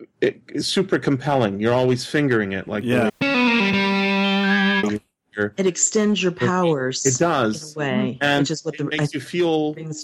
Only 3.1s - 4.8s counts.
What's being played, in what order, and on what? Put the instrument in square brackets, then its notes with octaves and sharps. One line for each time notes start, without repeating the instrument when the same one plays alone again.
[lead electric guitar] C#4 [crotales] E7
[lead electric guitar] B3 [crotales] D#7
[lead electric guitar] A#3 [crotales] E7
[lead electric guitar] G3
G3
[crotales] G7
G6
G#6